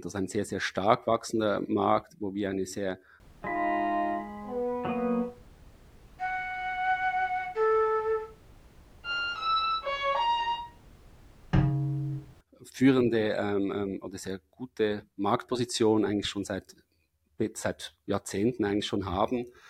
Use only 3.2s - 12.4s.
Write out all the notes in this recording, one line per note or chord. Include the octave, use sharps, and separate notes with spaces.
G#3 D#4 F4 B5
B3
F#3 A#3 D#6
F#5
A4
F6
E6
C#5
A#5
C#3 D#4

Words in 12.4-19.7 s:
führende ähm, ähm, oder sehr gute Marktposition eigentlich schon seit, seit Jahrzehnten eigentlich schon haben.